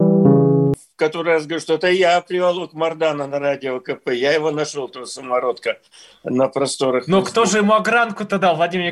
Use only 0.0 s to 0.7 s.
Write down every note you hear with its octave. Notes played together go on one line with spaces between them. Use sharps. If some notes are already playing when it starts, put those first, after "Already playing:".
Already playing: E3 G3
C#3